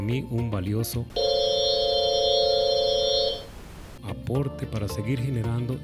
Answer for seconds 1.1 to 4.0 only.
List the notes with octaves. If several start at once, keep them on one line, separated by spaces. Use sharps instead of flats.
A4 A#4 C5 C#5 F5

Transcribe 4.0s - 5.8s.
aporte para seguir generando